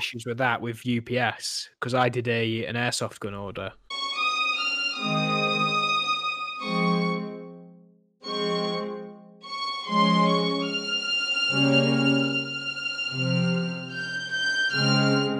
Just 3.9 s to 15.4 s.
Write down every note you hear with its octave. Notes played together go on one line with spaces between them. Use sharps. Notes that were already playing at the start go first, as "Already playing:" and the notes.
Already playing: C#6
D#6
F6
D#3 G#3 C4 D#6
F3 G#3 C4 C#6
F3 G#3 C4 C#6
C#6
F3 G#3 C#4 C6
C#6
F6
C#3 G3 A#3 C#4
F6
C3 F3 C4
G6
G6
C#3 G#3 C4 F6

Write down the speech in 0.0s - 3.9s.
issues with that with UPS because I did a an airsoft gun order